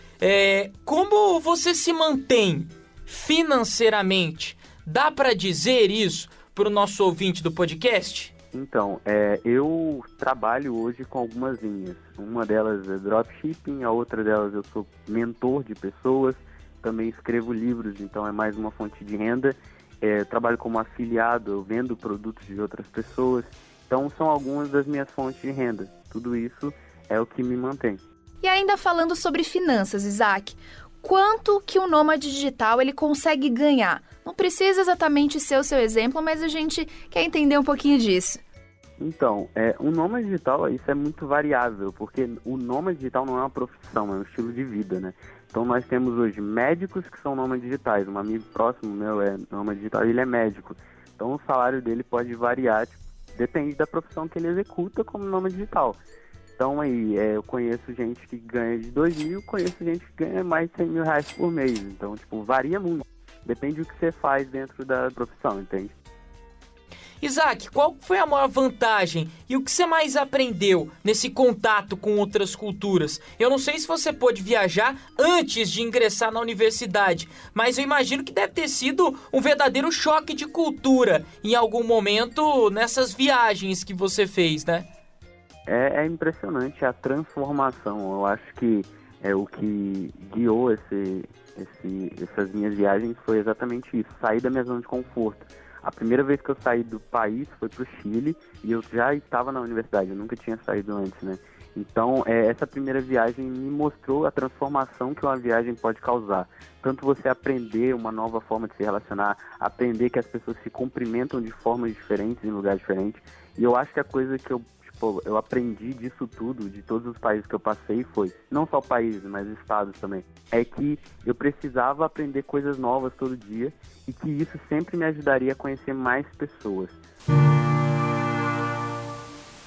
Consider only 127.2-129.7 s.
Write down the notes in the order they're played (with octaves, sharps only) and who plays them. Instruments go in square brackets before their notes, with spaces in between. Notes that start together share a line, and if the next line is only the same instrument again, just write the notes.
[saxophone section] A#2 D4 [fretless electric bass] D3